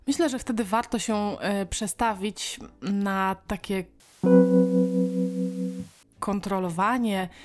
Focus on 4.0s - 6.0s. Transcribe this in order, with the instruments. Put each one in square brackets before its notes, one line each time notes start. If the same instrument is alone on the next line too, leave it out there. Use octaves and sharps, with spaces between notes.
[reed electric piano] F#3 C4 B4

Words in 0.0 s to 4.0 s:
Myślę, że wtedy warto się y, przestawić na takie